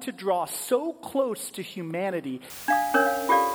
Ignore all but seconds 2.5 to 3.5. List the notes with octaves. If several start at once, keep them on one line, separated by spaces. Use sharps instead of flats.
D4 F5 D#6
C#4 D4 A#4 C#5 D#6
F5
F4 G4 A4 D5 F5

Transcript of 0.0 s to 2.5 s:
to draw so close to humanity